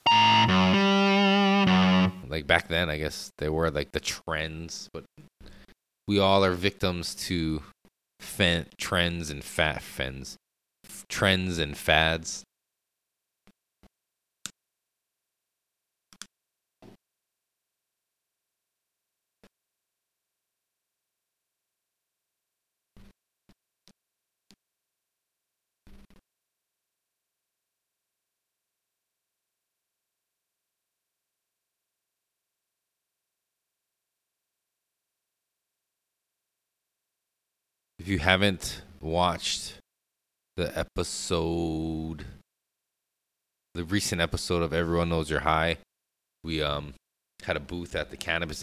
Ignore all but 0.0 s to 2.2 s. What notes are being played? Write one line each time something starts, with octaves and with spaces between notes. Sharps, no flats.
A2 A#5
F#2
G3
F#2